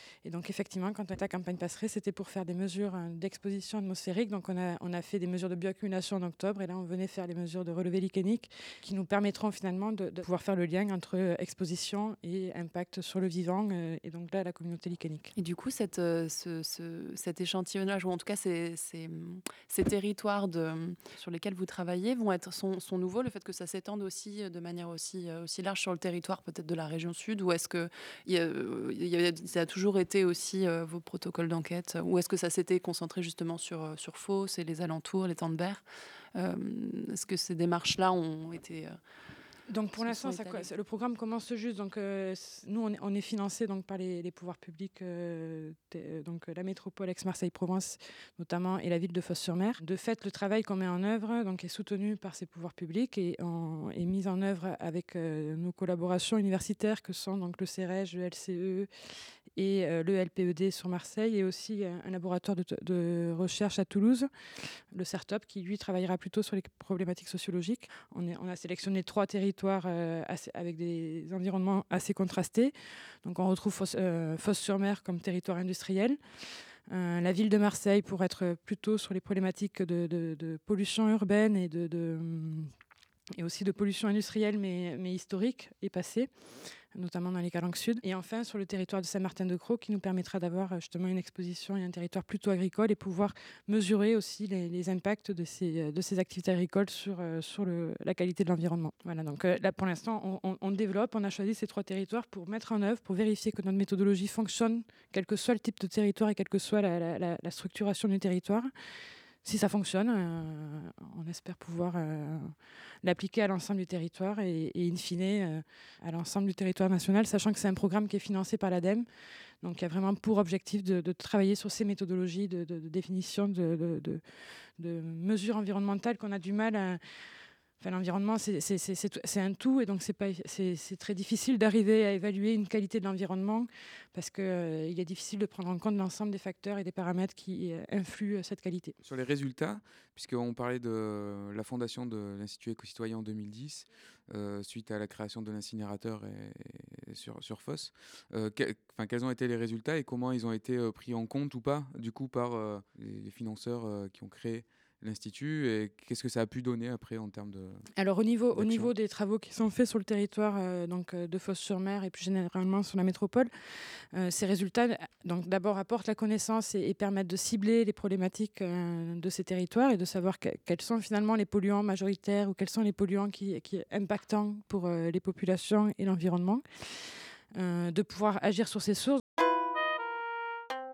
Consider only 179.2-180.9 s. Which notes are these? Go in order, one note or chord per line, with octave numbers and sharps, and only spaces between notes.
E4 F4 B4
D#5
A#4
C4